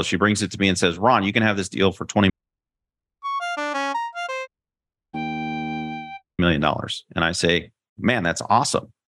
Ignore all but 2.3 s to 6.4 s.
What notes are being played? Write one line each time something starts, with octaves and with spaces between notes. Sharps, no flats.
C#6
F5
D4
C#4
A#5
F5
C5
D#2 G5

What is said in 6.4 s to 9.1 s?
million. And I say, man, that's awesome.